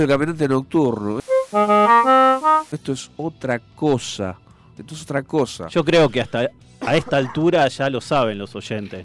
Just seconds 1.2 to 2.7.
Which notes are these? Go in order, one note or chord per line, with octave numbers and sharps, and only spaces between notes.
C5
G#3
G#3
A#3
C4
D#4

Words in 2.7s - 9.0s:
esto es otra cosa. Esto es otra cosa. Yo creo que hasta a esta altura ya lo saben los oyentes,